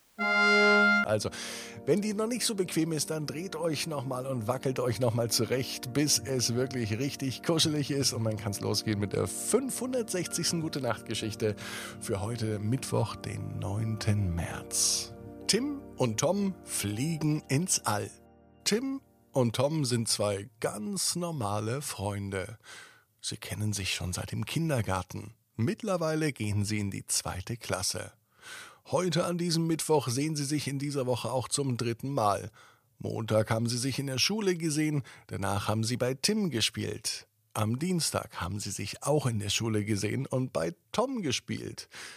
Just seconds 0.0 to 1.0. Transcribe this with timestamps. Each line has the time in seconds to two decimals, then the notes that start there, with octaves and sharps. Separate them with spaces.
0.20 G#3 F5